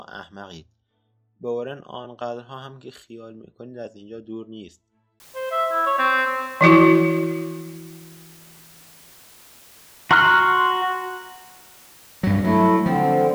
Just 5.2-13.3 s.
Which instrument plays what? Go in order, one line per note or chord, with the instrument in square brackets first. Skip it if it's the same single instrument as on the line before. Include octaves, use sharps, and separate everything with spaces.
[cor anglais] C5
E5
E4
C#5
C4
[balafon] E3 F3 E4 F#4
[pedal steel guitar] F#4 A#5 C6 F6 F#6
[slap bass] G2 F#3
[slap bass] F#3 [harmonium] A3 E4
[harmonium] D3 C4 [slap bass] F3